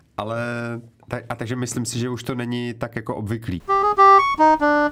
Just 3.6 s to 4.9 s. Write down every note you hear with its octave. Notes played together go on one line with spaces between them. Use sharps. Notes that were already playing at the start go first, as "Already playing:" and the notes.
G4
G#4
G4
C#6
D#4
D4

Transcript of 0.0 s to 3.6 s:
ale tak, a takže myslím si, že už to není tak jako obvyklý.